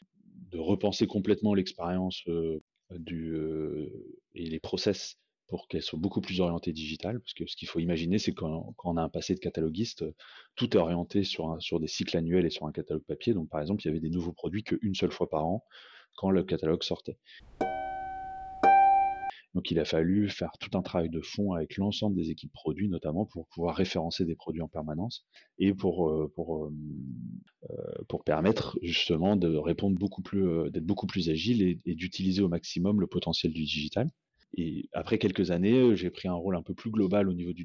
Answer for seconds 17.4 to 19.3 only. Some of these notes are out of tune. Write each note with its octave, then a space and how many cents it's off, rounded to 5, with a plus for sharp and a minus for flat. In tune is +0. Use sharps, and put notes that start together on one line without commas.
G5 -45
G5 +0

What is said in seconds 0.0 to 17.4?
de repenser complètement l'expérience euh, du et les process pour qu'elles soient beaucoup plus orientées digitales, parce que ce qu'il faut imaginer, c'est quand, quand, on a un passé de cataloguiste, tout est orienté sur, sur des cycles annuels et sur un catalogue papier. Donc, par exemple, il y avait des nouveaux produits qu'une seule fois par an, quand le catalogue sortait.